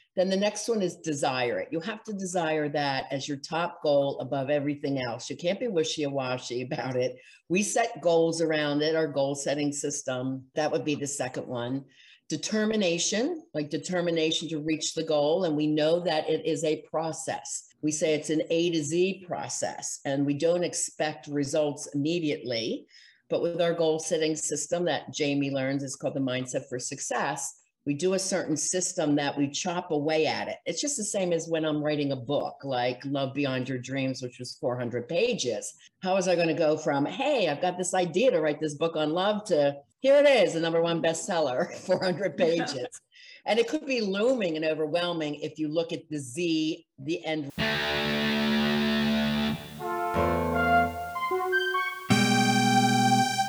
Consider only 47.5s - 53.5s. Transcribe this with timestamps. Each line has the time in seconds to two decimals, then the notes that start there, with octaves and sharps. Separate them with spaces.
47.59 D2 A3
49.80 F4 A4
50.14 E2 A3 C5
50.53 F5
51.15 C6
51.31 F#4
51.52 G6
51.74 C#6
52.10 B2 G3 G#3 G5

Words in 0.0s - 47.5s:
Then the next one is desire it. You have to desire that as your top goal above everything else. You can't be wishy washy about it. We set goals around it, our goal setting system. That would be the second one. Determination, like determination to reach the goal. And we know that it is a process we say it's an A to Z process and we don't expect results immediately. But with our goal setting system that Jamie learns is called the mindset for success, we do a certain system that we chop away at it. It's just the same as when I'm writing a book like Love Beyond Your Dreams, which was 400 pages. How was I going to go from, hey, I've got this idea to write this book on love to here it is, the number one bestseller, 400 pages. And it could be looming and overwhelming if you look at the Z, the end